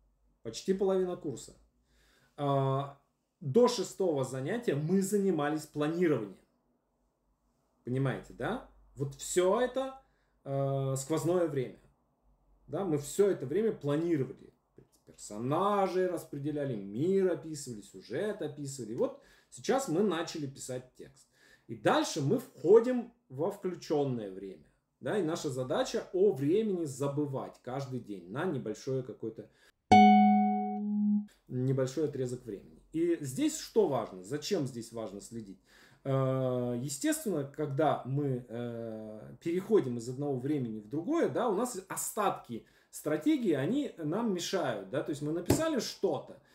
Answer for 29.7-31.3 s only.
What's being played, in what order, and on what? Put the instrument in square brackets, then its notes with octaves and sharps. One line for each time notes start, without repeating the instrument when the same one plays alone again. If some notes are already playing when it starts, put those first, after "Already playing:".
[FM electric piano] G#3 [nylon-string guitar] F#5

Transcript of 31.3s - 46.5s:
небольшой отрезок времени. И здесь что важно? Зачем здесь важно следить? Э, естественно, когда мы э, переходим из одного времени в другое, да, у нас остатки стратегии, они нам мешают. Да? То есть мы написали что-то,